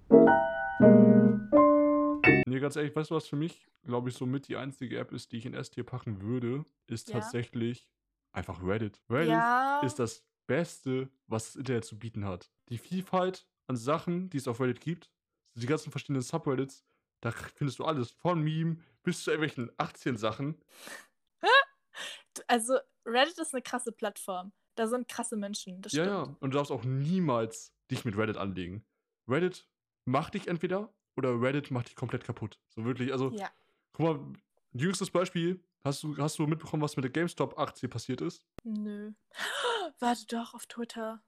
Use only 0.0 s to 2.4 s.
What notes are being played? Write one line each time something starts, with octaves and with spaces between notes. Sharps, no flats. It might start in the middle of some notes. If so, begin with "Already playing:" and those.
E3 A#3 C#4 G#4 A#4 E5
E5 G5 A#5 F#6
B2 G3 G#3 A#3
D4 D5 C6
C#2 F#4 A6 A#6 C#7 E7